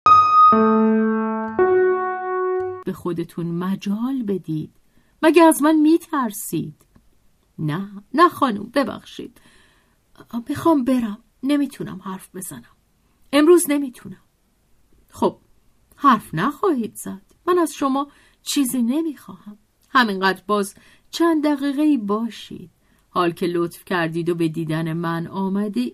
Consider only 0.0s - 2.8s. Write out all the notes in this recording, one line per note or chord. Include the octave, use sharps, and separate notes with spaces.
D#6
A3
F#4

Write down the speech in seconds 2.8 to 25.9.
به خودتون مجال بدید. مگه از من میترسید؟ نه نه خانم ببخشید. می‌خوام برم. نمی‌تونم حرف بزنم. امروز نمی‌تونم. خب حرف نخواهید زد. من از شما چیزی نمی‌خواهم. همینقدر باز چند دقیقه باشید. حال که لطف کردید و به دیدن من آمده